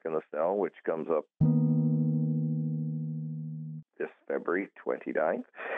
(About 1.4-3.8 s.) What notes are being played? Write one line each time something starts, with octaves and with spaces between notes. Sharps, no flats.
D#3 A#3 B3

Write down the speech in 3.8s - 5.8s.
this February 29th.